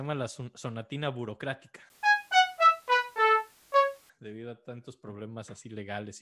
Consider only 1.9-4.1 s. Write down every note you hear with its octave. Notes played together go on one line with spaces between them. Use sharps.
G#5
F#5
E5
B4
A4
C#5